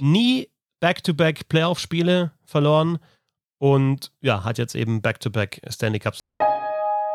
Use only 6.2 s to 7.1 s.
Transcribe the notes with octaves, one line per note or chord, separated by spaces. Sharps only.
D#5 G#5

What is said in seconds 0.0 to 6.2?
Nie Back-to-Back Playoff-Spiele verloren und ja, hat jetzt eben Back-to-Back Stanley Cups.